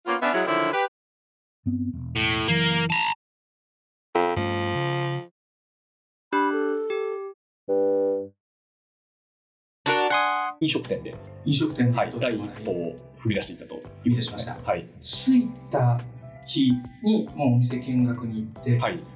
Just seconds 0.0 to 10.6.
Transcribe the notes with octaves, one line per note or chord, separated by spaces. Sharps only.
A#3 B3 C#4 F4
B3 C#4 D4 E5
F#3 G#3 E4
D3 D#3 F3 F#3 D4 E4
G4 B4
G2 B3 C4
E1
A2
F#1 E3 F#3 A#3
A5 A#5
F2
G2 F3 A3 C#4
C#3
D4 G4 B5 F#6
A4
G4
G2
D4 F#4 A#4
F#5 G#5 C6 D#6